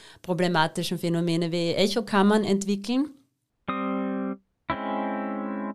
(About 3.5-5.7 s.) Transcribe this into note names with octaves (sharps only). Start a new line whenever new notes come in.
G3 C4 D#6
G#3 C4 C#4 E4